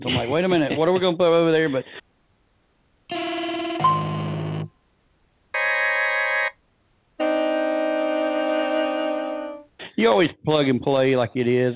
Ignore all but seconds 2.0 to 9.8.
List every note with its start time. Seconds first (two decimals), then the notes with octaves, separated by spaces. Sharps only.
3.12 E4 F4
3.80 G#2 D#3 F4 F#5 C6
5.54 C5 C#5 D#5 G#5 A#5 B5
7.20 C4 D4 D#4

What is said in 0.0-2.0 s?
I'm like, wait a minute, what are we going to put over there? But